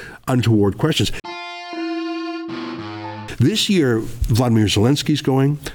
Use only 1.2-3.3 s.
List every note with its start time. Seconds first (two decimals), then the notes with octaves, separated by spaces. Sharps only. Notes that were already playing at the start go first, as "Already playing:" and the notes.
1.25 F4 A5
1.73 E4
2.49 B2 F3
2.78 G#2
3.04 A5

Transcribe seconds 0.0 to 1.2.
untoward questions.